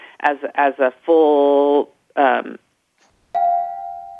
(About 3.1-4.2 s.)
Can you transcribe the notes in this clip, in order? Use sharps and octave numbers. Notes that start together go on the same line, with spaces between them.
F5 G5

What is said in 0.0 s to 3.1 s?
as as a full um,